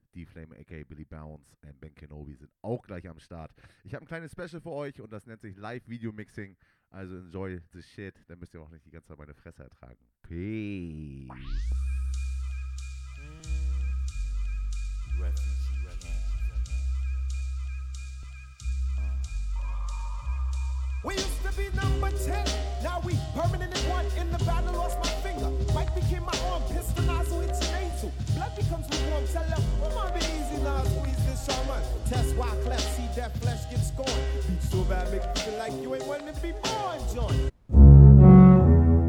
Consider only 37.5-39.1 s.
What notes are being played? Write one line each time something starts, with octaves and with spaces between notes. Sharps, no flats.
C#2
F#3
E2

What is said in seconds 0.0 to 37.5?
D-Flame aka Billy Bounce und Ben Kenobi sind auch gleich am Start. Ich habe ein kleines Special für euch und das nennt sich Live Video Mixing. Also enjoy the shit. Dann müsst ihr auch nicht die ganze Zeit meine Fresse ertragen. Peace. We used to be number 10, now we permanent in one. In the battle, lost my finger. Mike became my arm, pistol nozzle, it's an angel. Blood becomes lukewarm, tell them, come on, be easy now, squeeze this shaman. Test why cleft, see that flesh get scorned. So bad, make you feel like you ain't wanting to be born, John.